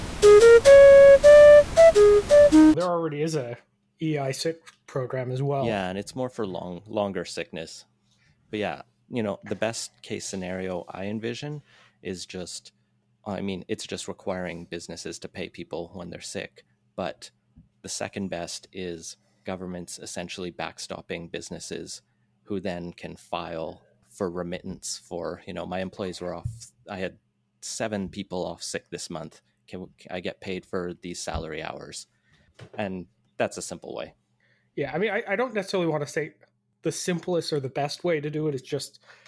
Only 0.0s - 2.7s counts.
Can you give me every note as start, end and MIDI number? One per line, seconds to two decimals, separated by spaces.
0.23 0.38 68
0.41 0.57 70
0.65 1.15 73
1.24 1.59 74
1.77 1.89 76
1.95 2.18 68
2.30 2.46 74
2.52 2.70 63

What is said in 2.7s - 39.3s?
Well, there already is a EI sick program as well. Yeah, and it's more for long, longer sickness. But yeah, you know, the best case scenario I envision is just, I mean, it's just requiring businesses to pay people when they're sick. But the second best is governments essentially backstopping businesses who then can file for remittance for, you know, my employees were off. I had seven people off sick this month. Can, can I get paid for these salary hours? And that's a simple way. Yeah. I mean, I, I don't necessarily want to say the simplest or the best way to do it is just